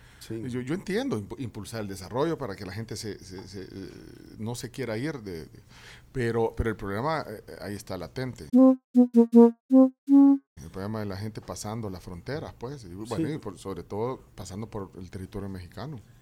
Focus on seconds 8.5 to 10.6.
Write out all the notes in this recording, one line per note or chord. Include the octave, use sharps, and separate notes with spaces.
B3
C4
B3
A#3
A#3
C4
C#4